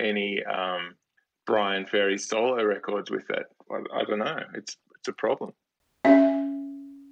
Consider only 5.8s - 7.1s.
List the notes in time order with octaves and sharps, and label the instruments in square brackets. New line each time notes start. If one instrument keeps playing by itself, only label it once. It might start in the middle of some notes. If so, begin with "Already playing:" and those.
[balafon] C#4 E5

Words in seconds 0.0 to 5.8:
any um, Bryan Ferry solo records with that? I, I don't know. It's it's a problem.